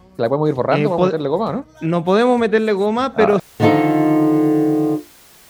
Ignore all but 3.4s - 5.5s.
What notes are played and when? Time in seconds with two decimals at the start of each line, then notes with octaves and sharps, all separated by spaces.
3.60 D3 D#3 F3 D#4 F4 A4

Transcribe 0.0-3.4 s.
¿Que la podemos ir borrando? Eh, ¿Podemos pod- meterle goma, no? No podemos meterle goma, pero Ah.